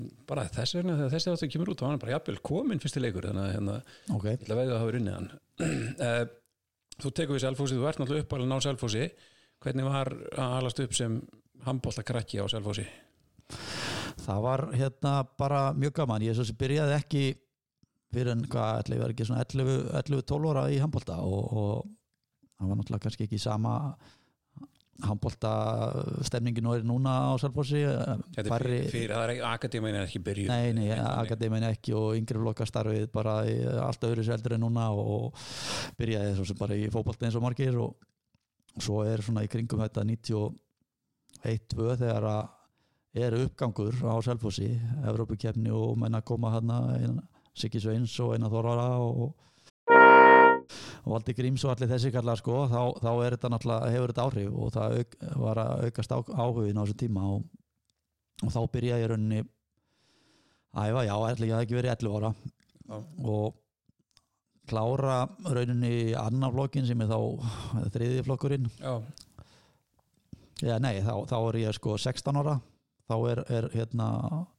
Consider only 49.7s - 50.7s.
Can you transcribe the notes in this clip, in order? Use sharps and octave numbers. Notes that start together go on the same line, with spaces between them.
C2 A#4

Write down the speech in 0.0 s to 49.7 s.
bara þess vegna þegar þessi áttu kemur út var hann bara jafnvel komin fyrsti leikur þannig að hérna, ok, ég ætla að veið að hafa runnið hann. Eh, Þú tekur við Selfossi, þú ert náttúrulega uppalinn á Selfossi. Hvernig var að halast upp sem handbólta krakki á Selfossi? það var hérna bara mjög gaman, ég svo sem byrjaði ekki fyrir en hvað, ætla ég var ekki svona 11-12 ára í handbólta og, og það var náttúrulega kannski ekki sama handbólta stemningin og er núna á Salfossi er fyrir það er akadémin er ekki byrjuð nei, nei, Þannig. akademiin ekki og yngri flokka starfið bara í allt öðru seldur en núna og byrjaði sem bara í fótbolta eins og margir og svo er svona í kringum þetta 91-2 þegar að er uppgangur á Selfossi Evrópukefni og menna koma hann Siggi Sveins og Einar Þorvara og,